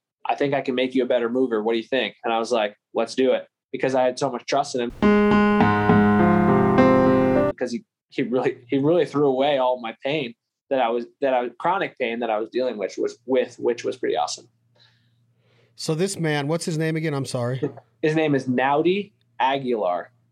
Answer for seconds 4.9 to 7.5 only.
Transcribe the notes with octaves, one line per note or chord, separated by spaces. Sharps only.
G#3
G#3
G#2
G#2
F3
C3
C4
C3
D4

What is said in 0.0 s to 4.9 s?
I think I can make you a better mover. What do you think? And I was like, let's do it because I had so much trust in him